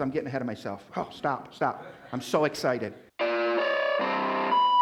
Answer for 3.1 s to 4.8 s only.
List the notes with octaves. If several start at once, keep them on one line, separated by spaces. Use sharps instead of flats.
F4 D5
C#5 D5
G2 C4
B5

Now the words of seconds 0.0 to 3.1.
I'm getting ahead of myself. Oh, stop, stop. I'm so excited.